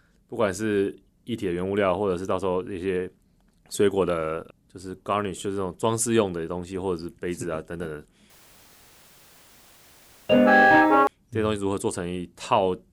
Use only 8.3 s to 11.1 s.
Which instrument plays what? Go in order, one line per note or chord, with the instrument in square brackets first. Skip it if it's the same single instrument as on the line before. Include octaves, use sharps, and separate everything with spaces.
[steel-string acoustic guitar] G#3 B3 D4 [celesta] C5 D#5 F7
[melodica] G4 G#5 E6
[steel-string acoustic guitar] D#4
[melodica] C#4 [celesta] G#4 D5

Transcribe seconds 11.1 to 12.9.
这些东西如何做成一套